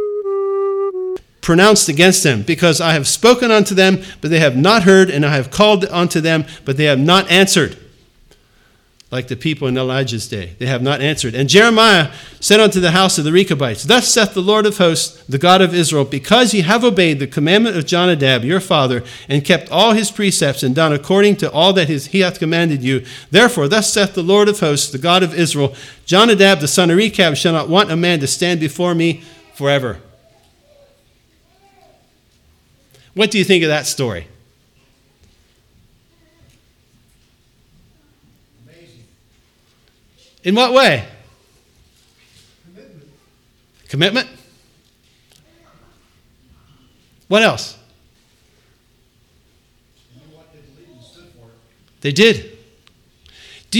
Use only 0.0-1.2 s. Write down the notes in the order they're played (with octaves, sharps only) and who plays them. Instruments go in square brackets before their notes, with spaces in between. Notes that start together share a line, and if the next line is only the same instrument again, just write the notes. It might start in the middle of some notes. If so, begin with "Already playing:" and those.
Already playing: [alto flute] G#4
G4
F#4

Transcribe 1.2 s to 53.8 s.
pronounced against them, because I have spoken unto them, but they have not heard, and I have called unto them, but they have not answered like the people in Elijah's day. They have not answered. And Jeremiah said unto the house of the Rechabites, Thus saith the Lord of hosts, the God of Israel, because ye have obeyed the commandment of Jonadab your father, and kept all his precepts, and done according to all that his, he hath commanded you. Therefore, thus saith the Lord of hosts, the God of Israel, Jonadab the son of Rechab shall not want a man to stand before me forever. What do you think of that story? In what way? Commitment. Commitment? What else? They did. Do